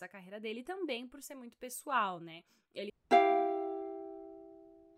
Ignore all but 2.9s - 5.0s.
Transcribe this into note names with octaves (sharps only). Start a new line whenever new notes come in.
E4 G4 F5